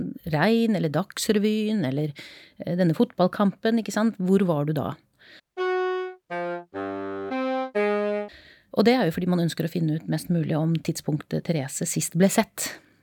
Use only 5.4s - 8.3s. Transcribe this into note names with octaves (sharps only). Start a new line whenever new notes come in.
F#4
F3
G2
C4
G#3